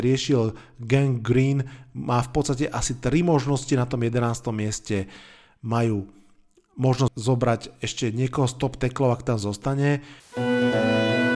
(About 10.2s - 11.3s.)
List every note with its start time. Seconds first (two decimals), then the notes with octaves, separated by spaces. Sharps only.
10.37 B2 B4
10.62 B2
10.72 A2
11.09 B2